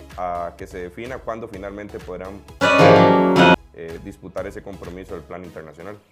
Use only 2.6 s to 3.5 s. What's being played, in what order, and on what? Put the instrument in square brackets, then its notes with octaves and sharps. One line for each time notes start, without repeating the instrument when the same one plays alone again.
[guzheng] C#4 B4 D5 D#5
G#2 E3 F3 A#3 G4
F#3
F2 E4 F4 C#5 D#5 F#5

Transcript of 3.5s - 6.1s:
eh, disputar ese compromiso del plan internacional.